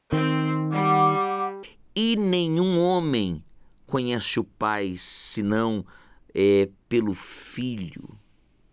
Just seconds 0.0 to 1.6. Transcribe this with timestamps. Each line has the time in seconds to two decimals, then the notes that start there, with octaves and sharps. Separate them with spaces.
0.13 D#3 C4
0.71 G3 F#5 D6